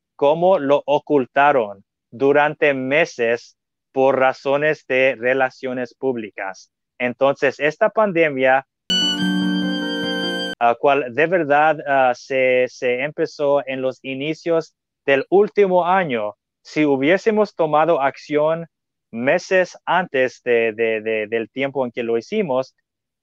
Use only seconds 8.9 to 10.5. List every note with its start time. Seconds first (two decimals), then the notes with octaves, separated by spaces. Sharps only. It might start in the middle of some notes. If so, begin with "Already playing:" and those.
Already playing: F#3 A#3 F#4 F#6
9.01 D4
9.21 F#3 G6
9.41 A#3
9.62 C4
9.82 A#4
10.03 C4
10.23 F4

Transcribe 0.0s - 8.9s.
cómo lo ocultaron durante meses por razones de relaciones públicas. Entonces, esta pandemia,